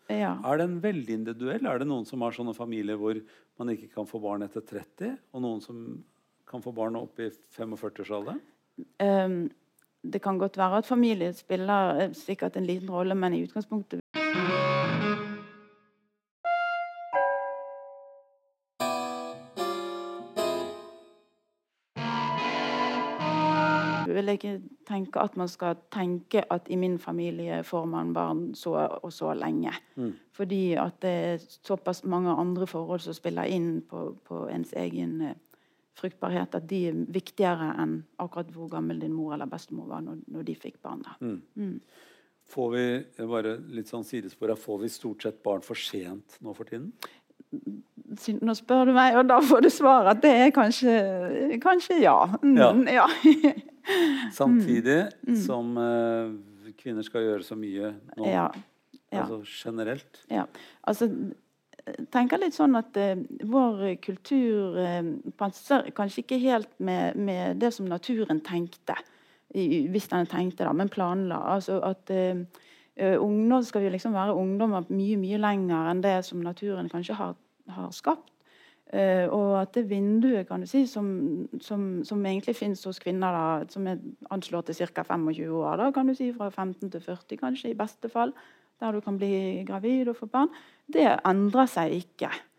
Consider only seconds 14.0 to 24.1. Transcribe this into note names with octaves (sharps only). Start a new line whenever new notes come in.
D#4
F3 F#3
C#2 C#5
A#2 E3
G#3
F5
C#5 F#5 G5 A5 B5
B3 E4 D5 G5 G#5 C#6
G3 C#4 F4 D5
F2 G#3 E4 G#4 C5 D#5
D2 A#3 F4 E5 B5
D3 B3 G#4
E2 A#2 D#4
G#5 F6 F#6